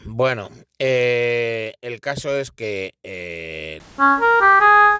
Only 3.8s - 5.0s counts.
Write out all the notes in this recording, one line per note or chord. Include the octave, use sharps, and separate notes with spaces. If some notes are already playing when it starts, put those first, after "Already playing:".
C#4
A#4
G4
G#4